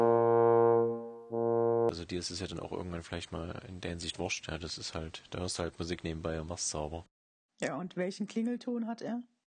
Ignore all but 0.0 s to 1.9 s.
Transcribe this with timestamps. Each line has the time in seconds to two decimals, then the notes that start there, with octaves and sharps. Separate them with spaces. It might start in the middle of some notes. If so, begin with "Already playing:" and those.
Already playing: A#2
1.32 A#2